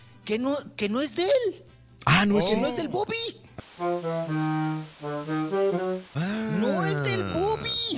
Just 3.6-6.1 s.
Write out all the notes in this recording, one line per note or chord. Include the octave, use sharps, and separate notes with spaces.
F3
E3
D#3
D3
D#3
G3
F3
F#3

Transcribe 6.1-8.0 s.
No es del Bobby.